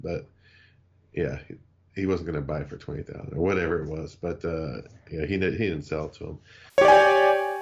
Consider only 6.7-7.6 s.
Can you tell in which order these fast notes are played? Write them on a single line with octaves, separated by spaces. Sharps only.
C#5 G4 D5 G#5 G5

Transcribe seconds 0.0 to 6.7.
But yeah, he, wasn't going to buy for twenty thousand or whatever it was. But uh, yeah, he didn't, he didn't sell it to him.